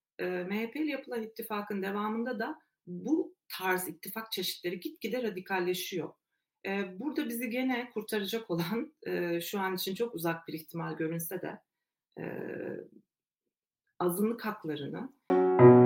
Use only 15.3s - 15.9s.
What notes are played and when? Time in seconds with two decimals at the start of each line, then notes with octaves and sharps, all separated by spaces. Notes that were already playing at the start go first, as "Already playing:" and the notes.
Already playing: F#3 C#4 F#4 C#5
15.59 B2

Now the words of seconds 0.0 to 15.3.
E, MHP ile yapılan ittifakın devamında da bu tarz ittifak çeşitleri gitgide radikalleşiyor. E, burada bizi gene kurtaracak olan e, şu an için çok uzak bir ihtimal görünse de e, azınlık haklarını